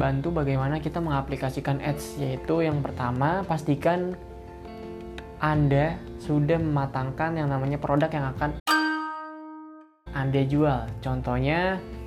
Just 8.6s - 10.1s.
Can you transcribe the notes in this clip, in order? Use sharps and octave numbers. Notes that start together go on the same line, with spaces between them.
D#4 D#6 G6